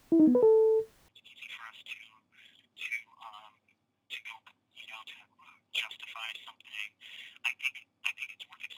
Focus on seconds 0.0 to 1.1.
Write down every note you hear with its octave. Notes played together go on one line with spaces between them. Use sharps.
E4
D#4
B3
B4
A4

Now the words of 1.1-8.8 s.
It's easy for us to to um to go you know to justify something. I think I